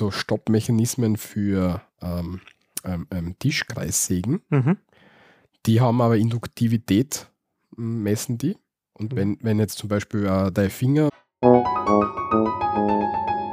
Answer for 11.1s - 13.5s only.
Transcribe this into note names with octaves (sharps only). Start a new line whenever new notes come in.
B2 G#5
F#5
B5
D#6
G#2 C#6
D#6
C#6
A2 D#6
B5
G#5
G#2 G#5
A5
G#5
A5
G#5